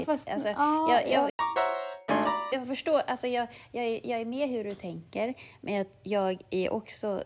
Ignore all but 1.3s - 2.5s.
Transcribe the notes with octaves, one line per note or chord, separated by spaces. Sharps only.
A#5 C#6 D6
C5 C#5 E5 F#5 A#5
G#1 A3 D4 D#4 G#5 C6
D5 A#5 B5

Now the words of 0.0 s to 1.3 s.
Ja, fast- alltså, ja, jag, jag, ja.